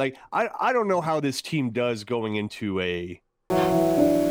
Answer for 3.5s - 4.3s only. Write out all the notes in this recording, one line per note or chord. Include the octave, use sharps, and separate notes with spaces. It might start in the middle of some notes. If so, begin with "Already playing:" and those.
Already playing: E3 F#3
E3
D4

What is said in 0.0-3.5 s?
Like I, I don't know how this team does going into a